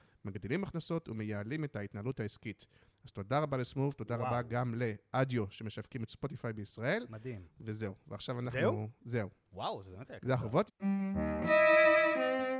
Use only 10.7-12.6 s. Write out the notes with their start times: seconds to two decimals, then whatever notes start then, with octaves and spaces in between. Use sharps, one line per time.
10.81 G3
11.15 D#2
11.45 E4 D#5
12.19 C4